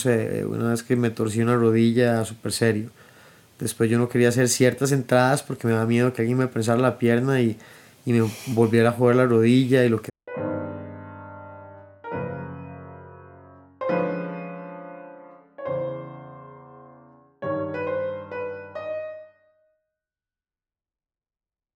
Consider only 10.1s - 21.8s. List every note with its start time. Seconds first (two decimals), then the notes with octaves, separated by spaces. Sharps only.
10.27 B4
10.34 G2 D#3 G#3 B3 D#4 C5
12.04 A#4
12.11 F#2 C#3 F3 A#3 B4
13.81 C5
13.89 D3 F3 G#3 C#4 B4
15.58 C#5
15.65 E2 C#3 E3 C5
17.42 G2 D#3 G3 C#5
17.74 B4
17.87 C5
18.31 B4
18.75 D#5